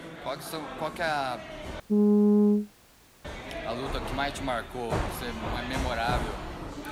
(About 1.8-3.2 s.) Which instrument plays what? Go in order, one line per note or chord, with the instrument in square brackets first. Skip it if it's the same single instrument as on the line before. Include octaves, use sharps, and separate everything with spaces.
[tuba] G#3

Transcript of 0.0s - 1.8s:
qual que, qual que é a,